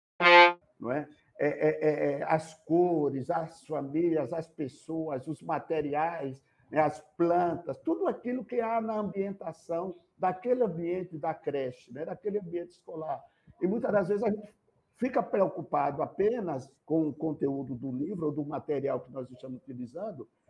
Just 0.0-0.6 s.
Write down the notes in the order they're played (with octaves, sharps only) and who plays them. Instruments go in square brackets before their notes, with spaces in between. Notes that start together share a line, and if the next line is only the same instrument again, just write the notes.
[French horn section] F3